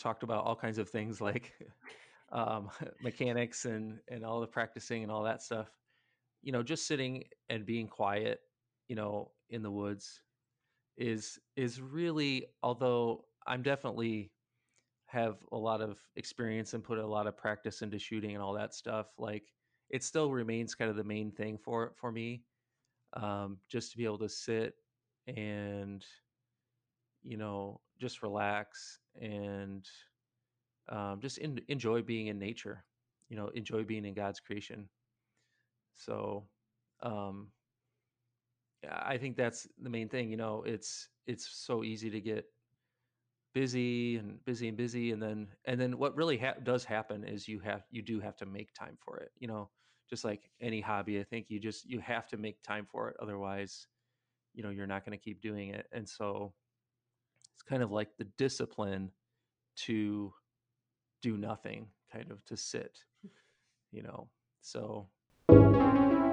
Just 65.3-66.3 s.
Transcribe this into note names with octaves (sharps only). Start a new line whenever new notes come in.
G#1 G#2 E3 C#4
C#4
C4
C#4
E4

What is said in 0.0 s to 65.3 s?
talked about all kinds of things like um, mechanics and and all the practicing and all that stuff, you know, just sitting and being quiet, you know, in the woods is is really, although I'm definitely have a lot of experience and put a lot of practice into shooting and all that stuff like it still remains kind of the main thing for for me um, just to be able to sit and you know just relax and um, just in, enjoy being in nature you know enjoy being in god's creation. So um, i think that's the main thing you know it's it's so easy to get busy and busy and busy and then and then what really ha- does happen is you have you do have to make time for it you know just like any hobby i think you just you have to make time for it otherwise you know you're not going to keep doing it and so it's kind of like the discipline to do nothing kind of to sit you know? So